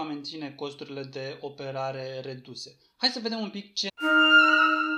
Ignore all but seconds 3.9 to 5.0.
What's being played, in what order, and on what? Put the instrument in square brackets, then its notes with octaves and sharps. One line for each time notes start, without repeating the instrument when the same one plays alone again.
[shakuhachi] D#4 [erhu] F6